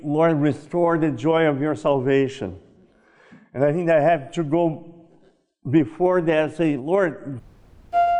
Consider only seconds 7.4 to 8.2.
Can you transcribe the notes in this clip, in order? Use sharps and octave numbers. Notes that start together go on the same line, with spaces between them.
F5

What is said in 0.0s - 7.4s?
Lord, restore the joy of your salvation. And I think I have to go before that and say, Lord,